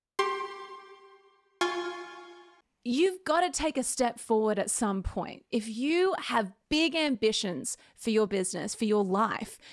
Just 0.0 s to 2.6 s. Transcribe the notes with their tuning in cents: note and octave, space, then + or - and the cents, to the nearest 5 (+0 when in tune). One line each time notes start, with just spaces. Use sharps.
G4 +0 C6 +25
F4 +0 G#5 +0 C#6 +0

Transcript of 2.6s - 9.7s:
you've got to take a step forward at some point. If you have big ambitions for your business, for your life,